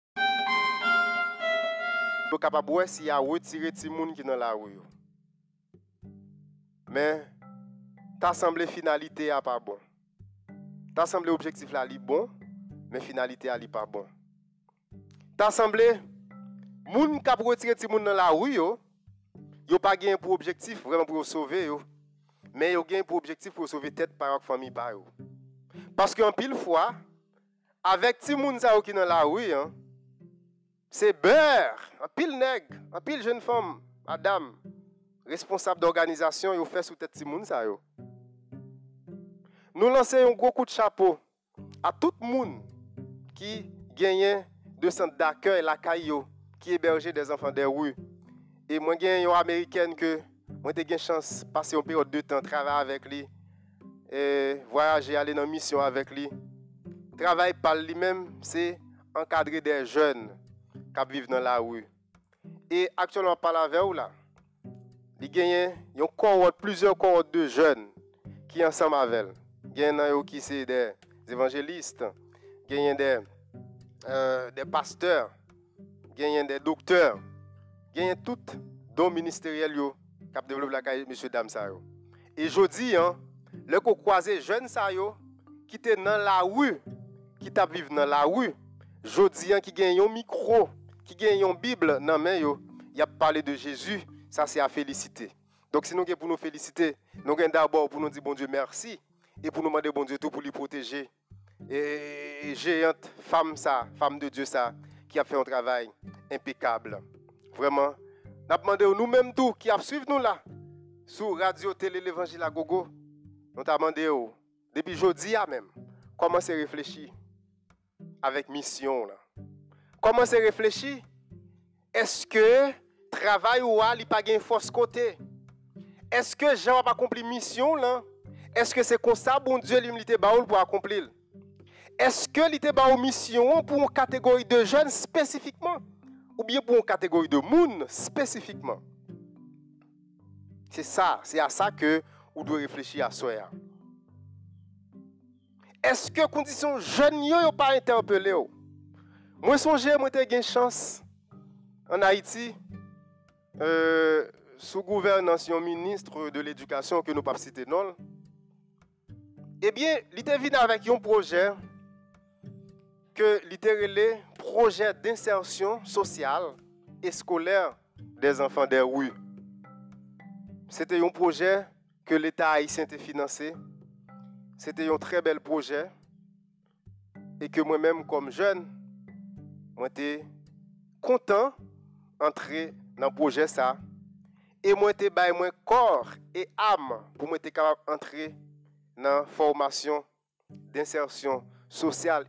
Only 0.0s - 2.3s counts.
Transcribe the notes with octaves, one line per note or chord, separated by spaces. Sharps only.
G5
C6
F5
E5
F5